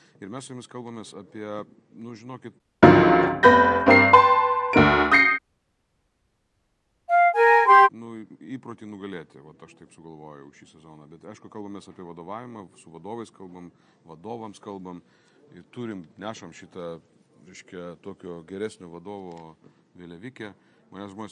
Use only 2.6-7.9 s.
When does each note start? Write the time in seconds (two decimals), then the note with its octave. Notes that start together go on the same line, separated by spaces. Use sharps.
2.83 G#1 C#2 D3 D#3 F3 F#3
3.43 F1 B3 B4 B5 G6 A#6
3.86 G2 C4 A#4 C7
4.13 B4 G5 A5 C6
4.73 D2 D3 A#4 D7
5.12 D#6 G6 A#6 C7 C#7
7.08 F5
7.34 A#4 G#5
7.66 G4 C6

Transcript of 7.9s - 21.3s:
nu, įprotį nugalėti, va aš taip sugalvojau šį sezoną, bet aišku, kalbamės apie vadovavimą, su vadovais kalbam, vadovams kalbam ir turim, nešam šitą, reiškia, tokio geresnio vadovo vėliavikę. Manęs žmonės